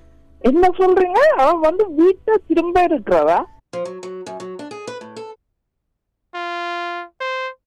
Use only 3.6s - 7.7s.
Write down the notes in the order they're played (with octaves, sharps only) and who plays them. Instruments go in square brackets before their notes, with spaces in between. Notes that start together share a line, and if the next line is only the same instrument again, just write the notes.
[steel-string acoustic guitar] F3
F#3
F#3
F#2
F#3
D4
G#4
B4
A2
A4
[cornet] F4
C5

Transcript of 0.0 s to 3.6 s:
என்ன சொல்றீங்க? அவன் வந்து வீட்டை திரும்ப இருக்கிறதா?